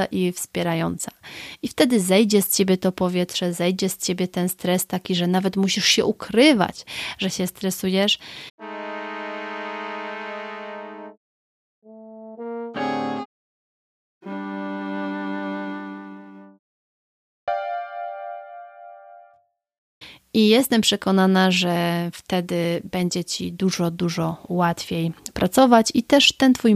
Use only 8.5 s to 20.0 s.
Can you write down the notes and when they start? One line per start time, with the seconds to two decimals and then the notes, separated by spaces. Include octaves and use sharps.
8.60 G#3 A3 D#4
11.85 A3
12.38 A#3
12.76 A2 D3 C4 G4 G#4 C#5
14.24 G3 D4
17.48 D5 F5 G5